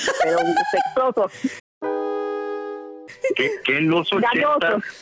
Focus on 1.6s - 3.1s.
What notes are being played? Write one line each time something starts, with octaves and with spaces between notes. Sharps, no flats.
D#4 G#4 B4 G5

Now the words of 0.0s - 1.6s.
pero sexosos.